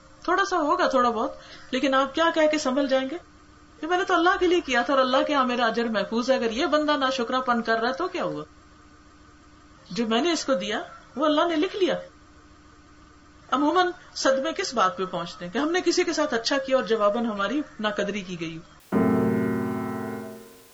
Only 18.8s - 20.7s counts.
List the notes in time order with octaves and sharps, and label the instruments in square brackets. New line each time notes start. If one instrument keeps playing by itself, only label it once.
[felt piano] F#2 A2 C3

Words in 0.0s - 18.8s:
تھوڑا سا ہوگا تھوڑا بہت، لیکن آپ کیا کہہ کے سنبھل جائیں گے؟ کہ میں نے تو اللہ کے لیے کیا تھا اور اللہ کے یہاں میرا اجر محفوظ ہے، اگر یہ بندہ نہ شکرا پن کر رہا ہے تو کیا ہوا؟ جو میں نے اس کو دیا، وہ اللہ نے لکھ لیا۔ عموماً صدمے کس بات پہ پہنچتے ہیں؟ کہ ہم نے کسی کے ساتھ اچھا کیا اور جواباً ہماری ناقدری کی گئی۔